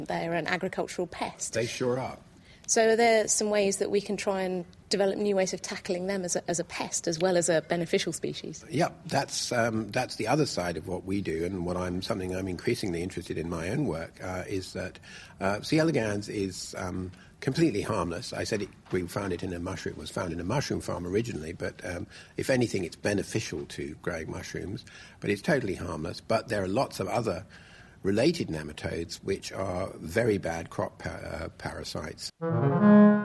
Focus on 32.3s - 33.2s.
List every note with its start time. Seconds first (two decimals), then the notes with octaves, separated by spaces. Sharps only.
32.42 E3
32.51 A#2
32.61 C#3
32.70 F3
32.80 G#3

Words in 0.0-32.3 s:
They're an agricultural pest. They sure are. So are there some ways that we can try and develop new ways of tackling them as a, as a pest as well as a beneficial species? Yeah, that's um, that's the other side of what we do, and what I'm something I'm increasingly interested in my own work uh, is that uh, C. elegans is. Um, completely harmless. I said it, we found it in a mushroom. Was found in a mushroom farm originally, but um, if anything, it's beneficial to growing mushrooms. But it's totally harmless. But there are lots of other related nematodes, which are very bad crop pa- uh, parasites.